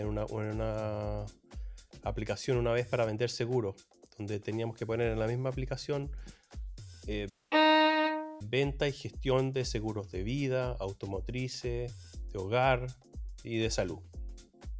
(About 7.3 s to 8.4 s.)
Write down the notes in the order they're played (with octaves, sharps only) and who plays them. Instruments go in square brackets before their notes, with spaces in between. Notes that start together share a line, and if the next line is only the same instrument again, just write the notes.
[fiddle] D#4